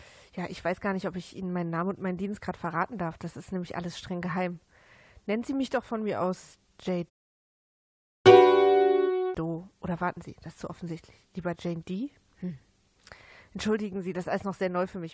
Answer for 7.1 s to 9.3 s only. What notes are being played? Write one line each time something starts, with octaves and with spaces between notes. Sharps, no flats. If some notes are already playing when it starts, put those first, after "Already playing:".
D4 F#4 G4 B4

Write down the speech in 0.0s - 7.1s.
Ja, ich weiß gar nicht, ob ich Ihnen meinen Namen und meinen Dienst gerade verraten darf. Das ist nämlich alles streng geheim. Nennen Sie mich doch von mir aus J.